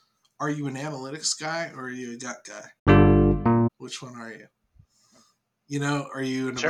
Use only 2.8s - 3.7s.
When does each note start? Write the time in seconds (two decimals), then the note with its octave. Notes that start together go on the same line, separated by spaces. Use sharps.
2.87 G1 D3 G3 F4
3.46 A#2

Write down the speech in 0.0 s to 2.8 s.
are you an analytics guy or are you a gut guy?